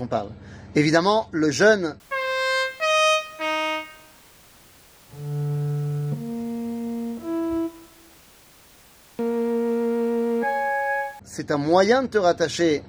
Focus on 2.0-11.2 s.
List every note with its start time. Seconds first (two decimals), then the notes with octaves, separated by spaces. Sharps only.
2.13 C5
2.82 D#5
3.41 D#4
5.13 D3
6.17 A#3
7.22 E4
9.19 A#3
10.42 C#5 G#5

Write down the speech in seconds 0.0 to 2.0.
on parle. Évidemment, le jeûne,